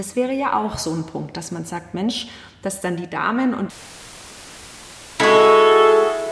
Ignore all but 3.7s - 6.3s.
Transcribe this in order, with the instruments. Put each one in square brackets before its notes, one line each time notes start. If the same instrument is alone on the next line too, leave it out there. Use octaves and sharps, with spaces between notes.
[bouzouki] G#3 F#4 [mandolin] E4 [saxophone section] A4